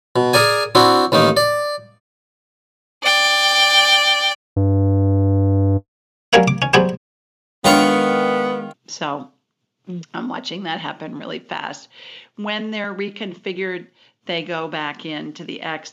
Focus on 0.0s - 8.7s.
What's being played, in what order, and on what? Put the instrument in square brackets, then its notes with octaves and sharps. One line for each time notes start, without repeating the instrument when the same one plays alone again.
[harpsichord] B2
G#4 A#4 D5 G#5
C4 D4 E4 F#4
A1 D#3 A#3 D#4
D5
[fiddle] D5 G5
[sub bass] G2
[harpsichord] F#3 G3 C#4 A#4 C#5 F5
D6
C#4
F#3 G3 B3 G#4 C5 D5
[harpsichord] D#3 F4 C#6 [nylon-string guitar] G#3 [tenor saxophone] B3 [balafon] D4 C#5